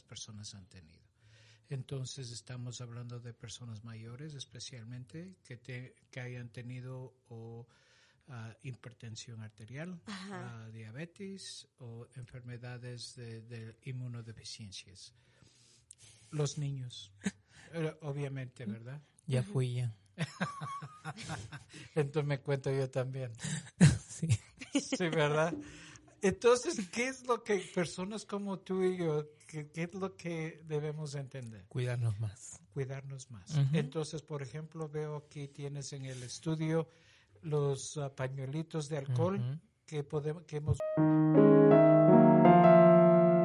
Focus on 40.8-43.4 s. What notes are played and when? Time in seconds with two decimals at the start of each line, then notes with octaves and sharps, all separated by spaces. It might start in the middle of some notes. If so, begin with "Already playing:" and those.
Already playing: D#5
40.97 D#3
41.35 G#3 C#4
41.71 D#3 E5
42.08 F#3 A#3
42.45 F3 F5
42.64 E5